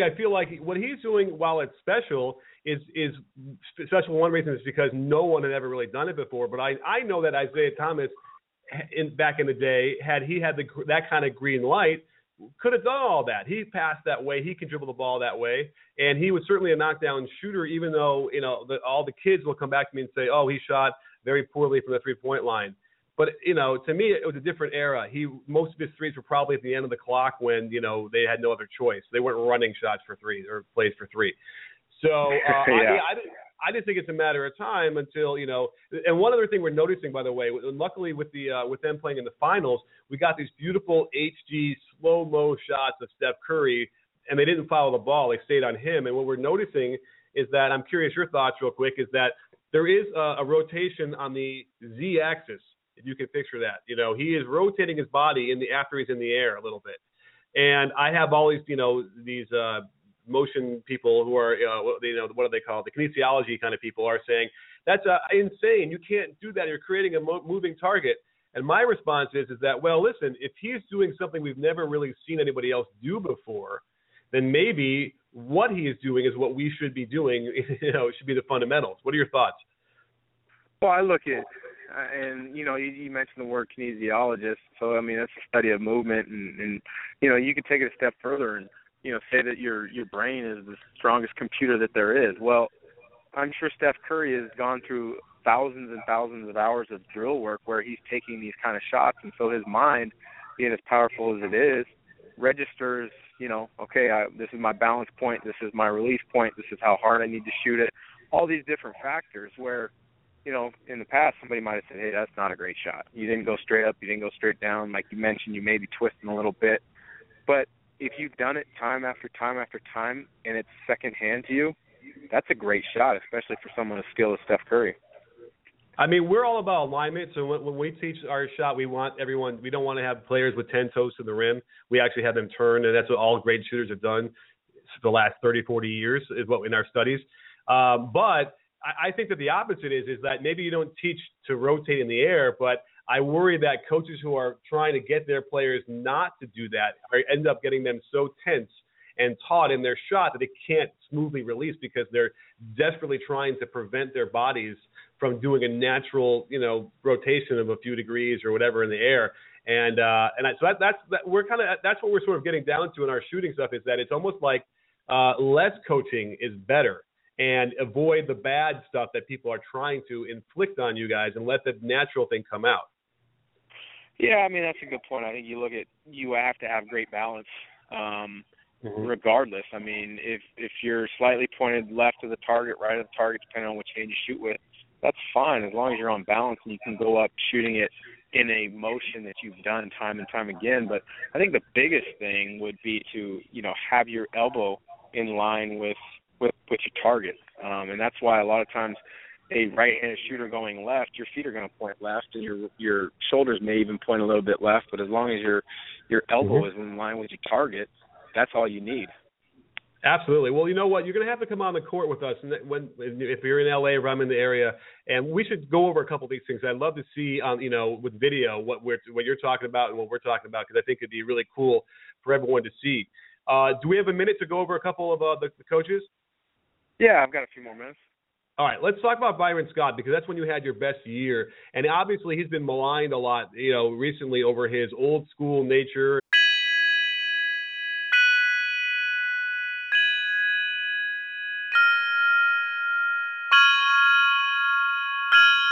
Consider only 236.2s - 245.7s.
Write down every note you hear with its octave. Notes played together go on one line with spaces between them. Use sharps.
G#6 B6 D#7 F#7
F#6 B6 D#7 F#7
G#6 D#7 F#7
F6 A#6 D#7
C#6 F6 G#6 D#7 F#7
F6 G#6 D#7 F#7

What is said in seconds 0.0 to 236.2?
I feel like what he's doing, while it's special, is is special. One reason is because no one had ever really done it before. But I I know that Isaiah Thomas, in back in the day, had he had the that kind of green light, could have done all that. He passed that way. He can dribble the ball that way, and he was certainly a knockdown shooter. Even though you know the, all the kids will come back to me and say, "Oh, he shot very poorly from the three point line." But you know, to me, it was a different era. He most of his threes were probably at the end of the clock when you know they had no other choice. They weren't running shots for three or plays for three. So uh, yeah. I, I, I just think it's a matter of time until you know. And one other thing we're noticing, by the way, luckily with the uh, with them playing in the finals, we got these beautiful HG slow mo shots of Steph Curry, and they didn't follow the ball; they stayed on him. And what we're noticing is that I'm curious your thoughts, real quick, is that there is a, a rotation on the Z axis. If you can picture that, you know, he is rotating his body in the after he's in the air a little bit. And I have all these, you know, these uh, motion people who are, you know, what do they call it? The kinesiology kind of people are saying that's uh, insane. You can't do that. You're creating a mo- moving target. And my response is, is that well, listen, if he's doing something we've never really seen anybody else do before, then maybe what he is doing is what we should be doing. You know, it should be the fundamentals. What are your thoughts? Well, I look at, Uh, and you know, you, you mentioned the word kinesiologist. So I mean, that's a study of movement, and, and you know, you could take it a step further and you know say that your your brain is the strongest computer that there is. Well, I'm sure Steph Curry has gone through thousands and thousands of hours of drill work where he's taking these kind of shots, and so his mind, being as powerful as it is, registers. You know, okay, I, this is my balance point, this is my release point, this is how hard I need to shoot it. All these different factors where you know, in the past, somebody might have said, "Hey, that's not a great shot. You didn't go straight up. You didn't go straight down. Like you mentioned, you may be twisting a little bit." But if you've done it time after time after time and it's secondhand to you, that's a great shot, especially for someone as skilled as Steph Curry. I mean, we're all about alignment. So when, we teach our shot, we want everyone. We don't want to have players with ten toes to the rim. We actually have them turn, and that's what all great shooters have done for the last 30, 40 years, is what in our studies. Um, but I, I think that the opposite is is that maybe you don't teach to rotate in the air, but I worry that coaches who are trying to get their players not to do that are, end up getting them so tense and taut in their shot that they can't smoothly release because they're desperately trying to prevent their bodies from doing a natural, you know, rotation of a few degrees or whatever in the air. And uh, and I, so that, that's that we're kind of that's what we're sort of getting down to in our shooting stuff is that it's almost like uh, less coaching is better and avoid the bad stuff that people are trying to inflict on you guys and let the natural thing come out. Yeah, I mean that's a good point. I think you look at you have to have great balance, um, mm-hmm. regardless. I mean, if if you're slightly pointed left of the target, right of the target, depending on which hand you shoot with, that's fine as long as you're on balance and you can go up shooting it in a motion that you've done time and time again. But I think the biggest thing would be to you know have your elbow in line with with with your target, um, and that's why a lot of times a right-handed shooter going left, your feet are going to point left, and your your shoulders may even point a little bit left. But as long as your your elbow mm-hmm. is in line with your target, that's all you need. Absolutely. Well, you know what? You're going to have to come on the court with us when if you're in LA or I'm in the area, and we should go over a couple of these things. I'd love to see, um, you know, with video what we're what you're talking about and what we're talking about because I think it'd be really cool for everyone to see. Uh, do we have a minute to go over a couple of uh, the, the coaches? Yeah, I've got a few more minutes. All right, let's talk about Byron Scott because that's when you had your best year, and obviously he's been maligned a lot, you know, recently over his old school nature